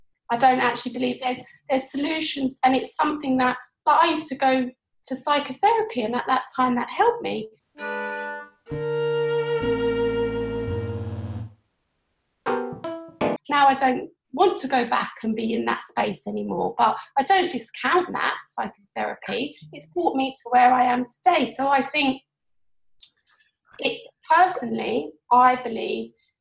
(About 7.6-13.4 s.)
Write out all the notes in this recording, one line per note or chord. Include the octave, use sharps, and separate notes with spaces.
G#3 D4 B4
D3 A#4
A1 C4
F#2 A2
B3 F#4 G4 A4 A#4 C5
E4
D#3 F3 G#3 A3 B3 D4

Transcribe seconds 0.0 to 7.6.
I don't actually believe there's there's solutions, and it's something that. But I used to go for psychotherapy, and at that time that helped me.